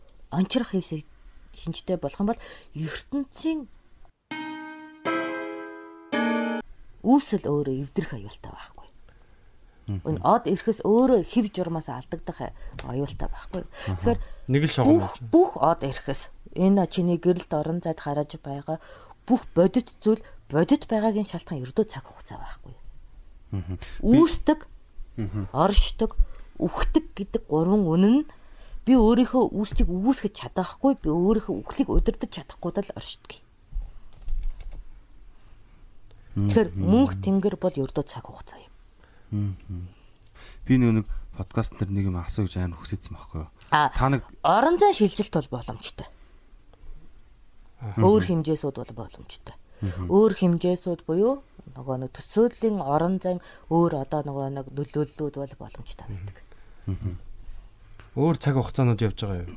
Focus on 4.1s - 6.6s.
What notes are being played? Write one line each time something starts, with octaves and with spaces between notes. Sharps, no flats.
D#4
E4 G#4 C5 E5
A#3 D4 D#4 G#4 A4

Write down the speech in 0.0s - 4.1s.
онцрох хэвсэг шинжтэй болох юм бол ертөнцийн